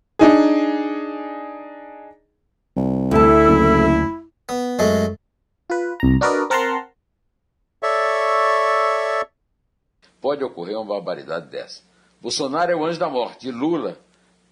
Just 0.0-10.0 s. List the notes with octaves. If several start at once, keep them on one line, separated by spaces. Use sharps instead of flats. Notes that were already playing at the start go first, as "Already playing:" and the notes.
D4 D#4 G#4
C2
D2 E4 A4 A5
F#1
B3
F#2 G#3 A3
F4 B4
C2 A#5
D4 F#4 A#4 B4 D5 D#5
C4 A#4 F#5 A5 A#5 C6
A4 C#5 D5 E5 C#6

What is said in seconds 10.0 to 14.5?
pode ocorrer uma barbaridade dessa. Bolsonaro é o anjo da morte, Lula,